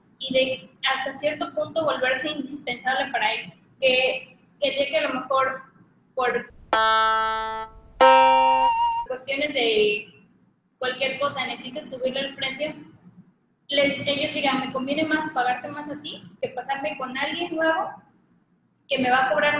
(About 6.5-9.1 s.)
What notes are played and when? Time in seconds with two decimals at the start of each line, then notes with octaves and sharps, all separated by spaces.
6.73 A3
8.01 C4 A#5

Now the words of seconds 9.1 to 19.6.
cuestiones de cualquier cosa necesites subirle el precio, ellos digan, me conviene más pagarte más a ti que pasarme con alguien nuevo que me va a cobrar